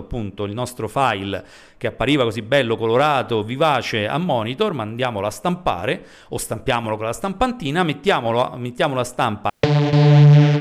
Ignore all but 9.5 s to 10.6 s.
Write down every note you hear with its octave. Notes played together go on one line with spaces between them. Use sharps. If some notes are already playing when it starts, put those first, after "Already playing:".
D3
D3